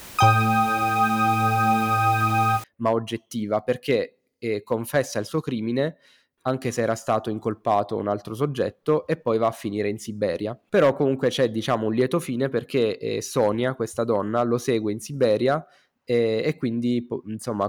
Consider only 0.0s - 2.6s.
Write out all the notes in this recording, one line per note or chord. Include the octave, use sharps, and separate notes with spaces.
A2 G5 D#6